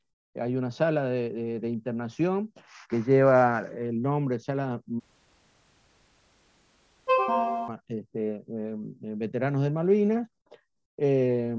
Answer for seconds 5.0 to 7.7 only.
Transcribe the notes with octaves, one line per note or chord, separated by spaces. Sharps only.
C5
G4
A#3